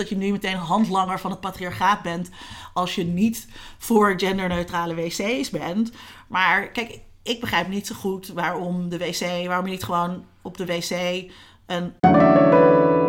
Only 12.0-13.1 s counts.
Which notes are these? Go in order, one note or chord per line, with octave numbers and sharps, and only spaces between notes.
E2 D3 F#3 A3 C#4 F#5
D5
E5
C#5
B4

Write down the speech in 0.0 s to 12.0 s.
dat je nu meteen handlanger van het patriarchaat bent als je niet voor genderneutrale wc's bent. Maar kijk, ik begrijp niet zo goed waarom de wc, waarom je niet gewoon op de wc een